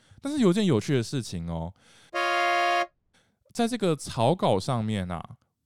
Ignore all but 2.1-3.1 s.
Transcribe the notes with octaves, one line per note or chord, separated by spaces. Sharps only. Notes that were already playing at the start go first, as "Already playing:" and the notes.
F4 C#5 D#5 F5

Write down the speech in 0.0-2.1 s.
但是有一件有趣的事情哦，